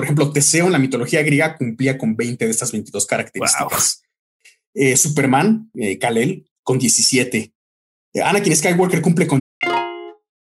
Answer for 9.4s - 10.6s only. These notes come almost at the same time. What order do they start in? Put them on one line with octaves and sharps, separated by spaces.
F5 F4 G#4 A#5 G#5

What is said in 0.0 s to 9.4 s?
ejemplo, Teseo en la mitología griega cumplía con 20 de estas 22 características. Eh, Superman, eh, Kalel, con 17. Anakin Skywalker cumple con